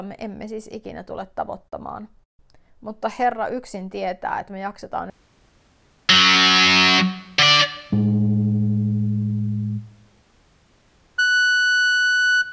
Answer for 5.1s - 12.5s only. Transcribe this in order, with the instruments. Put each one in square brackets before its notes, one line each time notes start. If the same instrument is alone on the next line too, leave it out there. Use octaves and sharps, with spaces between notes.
[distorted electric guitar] F#2 F#3
D3 D5
[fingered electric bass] A2 G#3
[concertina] F#6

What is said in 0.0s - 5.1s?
me emme siis ikinä tule tavoittamaan. Mutta Herra yksin tietää, että me jaksetaan